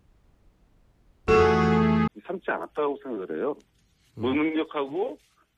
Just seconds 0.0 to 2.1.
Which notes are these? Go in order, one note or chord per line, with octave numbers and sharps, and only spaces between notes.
F2 E3 A3 F#4 G#4 A4